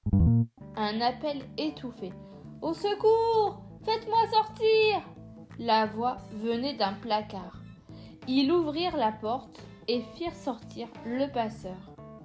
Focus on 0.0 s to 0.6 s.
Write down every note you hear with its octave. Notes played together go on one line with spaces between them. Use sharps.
G#2
G2
E2
A#2